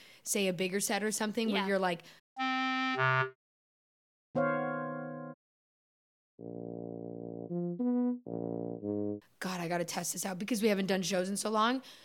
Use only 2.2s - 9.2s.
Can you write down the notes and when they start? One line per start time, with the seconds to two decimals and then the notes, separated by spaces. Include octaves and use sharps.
2.38 C4
2.96 C3
4.35 D#3 B3 C5 C#5 F5
6.39 A#1
7.49 F3
7.79 B3
8.26 A#1
8.82 G#2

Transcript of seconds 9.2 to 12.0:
God, I got to test this out because we haven't done shows in so long.